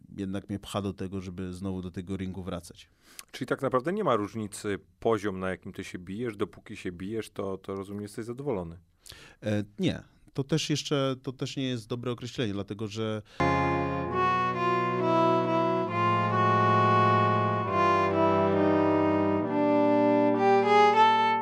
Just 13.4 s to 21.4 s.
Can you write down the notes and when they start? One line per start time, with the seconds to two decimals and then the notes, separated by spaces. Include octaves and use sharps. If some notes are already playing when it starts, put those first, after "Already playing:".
Already playing: F2 C#3 F3 G#3 F4
14.13 B2 F#3 F#4
14.58 F4
15.03 E4
15.47 E4
15.91 A2 F3 G#3 F4
16.37 F#4
17.70 G2 E3 G3 F4
18.14 E4
18.59 D#4
19.48 A#2 G3 D4
20.37 G4
20.67 G#4
20.96 A4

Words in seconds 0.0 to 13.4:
jednak mnie pcha do tego, żeby znowu do tego ringu wracać. Czyli tak naprawdę nie ma różnicy poziom, na jakim ty się bijesz, dopóki się bijesz, to, to rozumiem, jesteś zadowolony. E, nie, to też jeszcze, to też nie jest dobre określenie, dlatego że